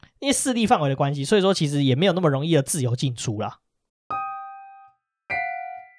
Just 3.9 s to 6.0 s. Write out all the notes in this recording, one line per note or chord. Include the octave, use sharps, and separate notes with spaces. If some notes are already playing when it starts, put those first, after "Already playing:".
G5 D#6
F5 F#5 B6 C7 D7